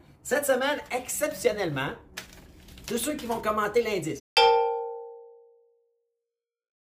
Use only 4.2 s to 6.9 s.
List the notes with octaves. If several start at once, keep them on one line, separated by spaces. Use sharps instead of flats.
A#4 C5 G5 A5